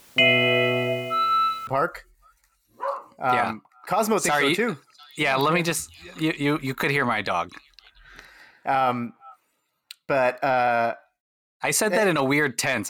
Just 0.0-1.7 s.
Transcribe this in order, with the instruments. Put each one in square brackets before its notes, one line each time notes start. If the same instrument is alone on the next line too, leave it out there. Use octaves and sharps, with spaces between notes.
[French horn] B2 [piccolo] E5 [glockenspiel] C7 D#7 F#7
[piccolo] E6